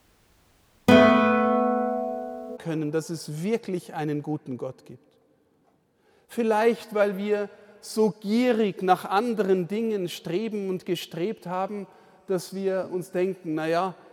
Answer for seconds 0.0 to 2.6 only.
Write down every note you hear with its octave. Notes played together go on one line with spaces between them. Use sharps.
A3 B3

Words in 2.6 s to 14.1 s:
können, dass es wirklich einen guten Gott gibt. Vielleicht, weil wir so gierig nach anderen Dingen streben und gestrebt haben, dass wir uns denken, naja,